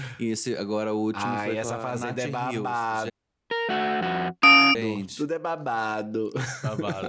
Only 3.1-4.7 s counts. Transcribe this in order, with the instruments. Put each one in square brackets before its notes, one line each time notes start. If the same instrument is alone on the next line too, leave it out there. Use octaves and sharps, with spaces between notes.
[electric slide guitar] A#4
A3 F#4
F2 F#4
[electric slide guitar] C#4 F5 A5 [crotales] D#6 D7